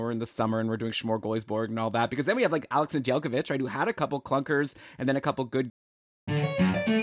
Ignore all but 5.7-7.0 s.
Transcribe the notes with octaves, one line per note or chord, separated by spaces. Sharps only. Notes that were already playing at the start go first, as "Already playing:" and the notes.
D3
C#5
F#2
D5
A3